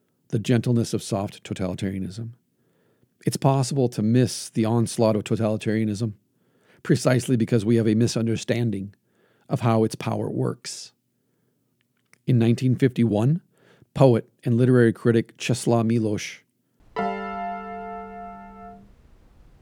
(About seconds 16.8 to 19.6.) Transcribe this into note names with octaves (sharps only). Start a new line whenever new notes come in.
G3 A4 F5 B5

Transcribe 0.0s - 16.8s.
the gentleness of soft totalitarianism. It's possible to miss the onslaught of totalitarianism precisely because we have a misunderstanding of how its power works. In 1951, poet and literary critic Czesław Miłosz,